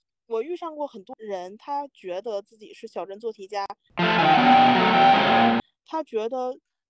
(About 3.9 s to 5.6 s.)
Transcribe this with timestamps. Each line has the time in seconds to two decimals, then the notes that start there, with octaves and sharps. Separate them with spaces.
3.99 F3 A3
4.19 D#3 G#5
4.25 G5
4.33 F#5
4.37 F#3 B3 D4 G5
4.56 B2
4.75 F#3 A3
4.93 E2 G5
5.12 C3 F3 G#3 C#4
5.31 A#2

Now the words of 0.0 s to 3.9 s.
我遇上过很多人，他觉得自己是小镇做题家，